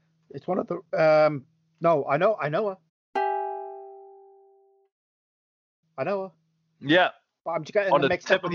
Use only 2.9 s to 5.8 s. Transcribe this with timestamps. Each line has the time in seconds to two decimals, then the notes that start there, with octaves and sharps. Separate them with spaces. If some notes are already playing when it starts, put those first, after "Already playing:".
3.15 G4 E5 G#5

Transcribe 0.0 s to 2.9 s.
It's one of the. Um. No, I know. I know her.